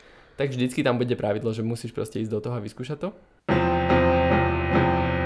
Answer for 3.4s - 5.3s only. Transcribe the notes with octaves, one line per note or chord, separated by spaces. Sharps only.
E2 C3 F3 C4
E2 C3 F3 C4
E2 C3 F3 C4
E2 C3 F3 C4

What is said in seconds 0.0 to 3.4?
Tak vždycky tam bude pravidlo, že musíš proste ísť do toho a vyskúšať to.